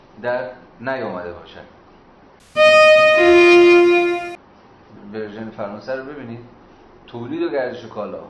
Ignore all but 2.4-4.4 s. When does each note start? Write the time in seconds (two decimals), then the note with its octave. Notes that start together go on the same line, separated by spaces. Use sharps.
2.58 D#5
3.16 F4